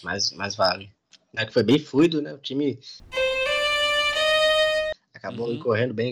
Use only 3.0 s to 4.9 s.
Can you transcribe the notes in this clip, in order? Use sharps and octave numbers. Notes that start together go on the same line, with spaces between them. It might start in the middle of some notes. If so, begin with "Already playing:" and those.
C5
D5
D#5